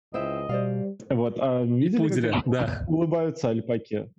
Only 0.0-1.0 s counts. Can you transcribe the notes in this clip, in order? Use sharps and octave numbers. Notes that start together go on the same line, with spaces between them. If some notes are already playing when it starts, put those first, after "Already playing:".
C#2 C4 E4 D#5 E5
B2 G3 C5 D5 F5